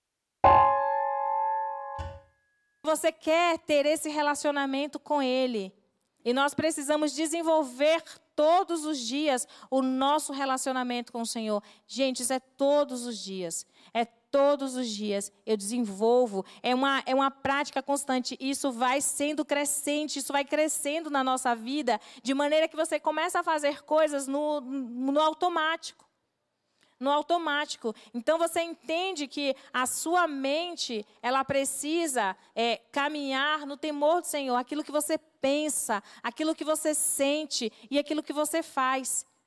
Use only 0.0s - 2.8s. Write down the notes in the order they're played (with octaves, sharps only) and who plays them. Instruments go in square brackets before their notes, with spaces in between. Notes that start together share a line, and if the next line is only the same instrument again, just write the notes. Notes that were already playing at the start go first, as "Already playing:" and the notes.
[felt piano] C#5 G#5 A5 C6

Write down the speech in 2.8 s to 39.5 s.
você quer ter esse relacionamento com ele. E nós precisamos desenvolver todos os dias o nosso relacionamento com o Senhor. Gente, isso é todos os dias. É todos os dias eu desenvolvo. É uma, é uma prática constante. Isso vai sendo crescente, isso vai crescendo na nossa vida, de maneira que você começa a fazer coisas no, no automático. No automático. Então você entende que a sua mente, ela precisa é, caminhar no temor do Senhor, aquilo que você pensa, aquilo que você sente e aquilo que você faz.